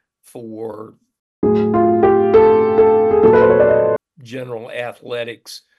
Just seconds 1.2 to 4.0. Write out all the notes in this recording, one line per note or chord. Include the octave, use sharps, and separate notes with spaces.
A2 F#3 G#4
F4
G4
A4
A4
G#4
A#2 F#3 A4
B4
C5
C#5
D5
D#5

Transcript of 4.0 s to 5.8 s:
general athletics